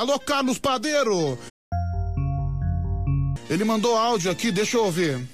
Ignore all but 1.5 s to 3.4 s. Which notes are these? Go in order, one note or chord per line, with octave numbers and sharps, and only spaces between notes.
F2 F5
G1
C#3
G1
F2
G1
C#3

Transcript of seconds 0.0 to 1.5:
Alô, Carlos Padeiro.